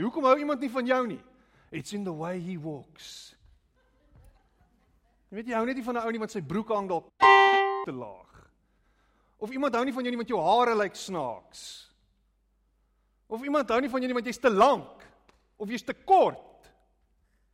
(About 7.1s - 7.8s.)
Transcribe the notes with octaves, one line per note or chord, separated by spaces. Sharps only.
G4 A#5 C6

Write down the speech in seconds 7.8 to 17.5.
te laag. Of iemand hou nie van jou nie want jou hare lyk snaaks. Of iemand hou nie van jou nie want jy's te lank of jy's te kort.